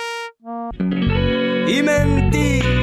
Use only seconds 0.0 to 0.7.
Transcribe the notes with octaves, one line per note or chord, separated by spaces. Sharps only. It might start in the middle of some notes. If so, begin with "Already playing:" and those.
Already playing: A#4
A#3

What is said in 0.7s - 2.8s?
Y mentí